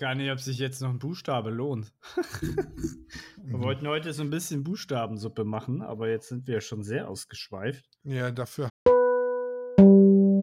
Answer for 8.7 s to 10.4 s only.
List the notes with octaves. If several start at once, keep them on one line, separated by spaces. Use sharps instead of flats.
B4
G3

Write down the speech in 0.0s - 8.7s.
gar nicht, ob sich jetzt noch ein Buchstabe lohnt. wir wollten heute so ein bisschen Buchstabensuppe machen, aber jetzt sind wir schon sehr ausgeschweift. Ja, dafür